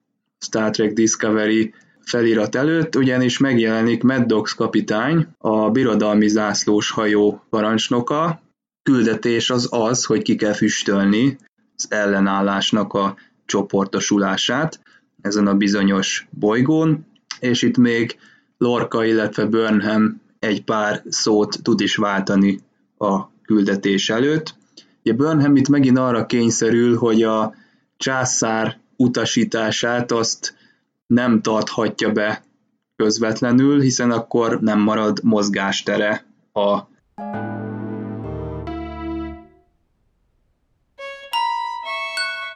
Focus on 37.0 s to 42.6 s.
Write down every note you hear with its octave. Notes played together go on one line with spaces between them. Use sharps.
G#3 D5 F5 G#5
G1 A2 A4 G5 F#6
D2 D#3 G4 A#4
A2 E4 F#4 F5
C#5
A#5 B5
E5 C#6
F#6